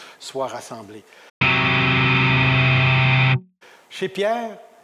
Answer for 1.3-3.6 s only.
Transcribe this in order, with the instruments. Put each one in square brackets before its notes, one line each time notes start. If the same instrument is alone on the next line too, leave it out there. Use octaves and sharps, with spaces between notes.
[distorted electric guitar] C3 F#3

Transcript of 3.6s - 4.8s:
Chez Pierre,